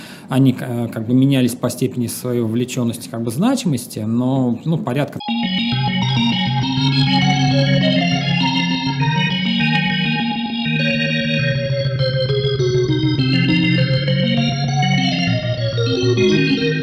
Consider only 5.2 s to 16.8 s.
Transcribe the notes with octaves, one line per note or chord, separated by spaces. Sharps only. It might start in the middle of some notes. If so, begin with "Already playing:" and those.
Already playing: G#5
A#3
F#3
A#3
C3
F#3
C3 A#5
G#5
A#3 A#5
F#3 G#5
C3
C4 A#5
C#3
C4 G#5
F#3
C#3 F#5
C4
C#3 C#5
F#3
C4 D#5
F3 F5
C#3 F#5
G#5
F3
C4 A#5
F3
C4
C#3
D#3 A#5
F#3
F#3 G#5
A#3
D#3
F#3
D#3
A#3
A#3
A#3
A#3
D#3
A#3 C#5
D#3
A#3
D#3
C3
C3
C3
C3
C3 C5
C3
C3 G#4
C3
C3 F#4
C3
C3 D#4
C3
C3 C4
F3
F3 D#4
C3
C#3 C5
C#3
F#3 C5
A#3
C#3 F5
C#3
C#3 F#5
F#3
C4 F#5
F5
F3 D#5
F5
A#2 D#5
A#2
A#2 C#5
A#2 A#4
C4
F#4
A#2
G#3 F#4
D#3 D#4
C#4
C4
D#3 A#4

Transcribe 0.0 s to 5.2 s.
они э, как бы менялись по степени своей вовлеченности, как бы значимости, но ну, порядка